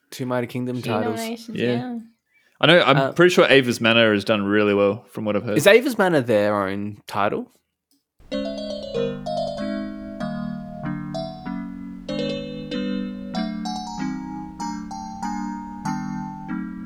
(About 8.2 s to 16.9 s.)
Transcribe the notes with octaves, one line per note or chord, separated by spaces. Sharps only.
G#3 C#4 C5 D5
E5
D#5
D5
C#5
D3 G3 B3 A#4 C5
D#5 F5
D5 E5
D5 E5
G#3 C4 D#4 D5 E5
D#3 G3 A#3 D#5 F5
D3 F#3 A#3 D4
E5 F#5
F#3 A#3 C#4
D#3 G#3 B3 D4 C5 D5
B4 C#5
B4 C#5
G3 B3 D4 B4 C#5
F#3 A3 D4 E5 F#5
F#5 G#5
F#5 G#5
G#5 A#5
E3 G3 C4 D#4
F#3 A3 D4 G#5 A#5
G5 A5
G3 A#3 D4 G#5 A#5
D#3 G3 B3 D4 G5 A5
F#3 A3 C4 D#4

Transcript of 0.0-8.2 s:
Two Mighty Kingdom titles. Yeah. yeah. I know. I'm uh, pretty sure Ava's Manor has done really well from what I've heard. Is Ava's Manor their own title?